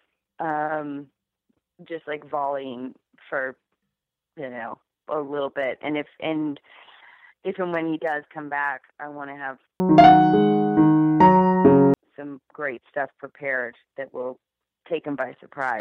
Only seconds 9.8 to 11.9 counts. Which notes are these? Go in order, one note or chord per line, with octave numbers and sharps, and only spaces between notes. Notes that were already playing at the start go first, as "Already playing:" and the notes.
Already playing: F#3
D#3
F5
F#5
G#3
D#3
F#3 A#5
C#3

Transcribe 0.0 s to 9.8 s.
um just like volleying for you know a little bit. And if and if and when he does come back i want to have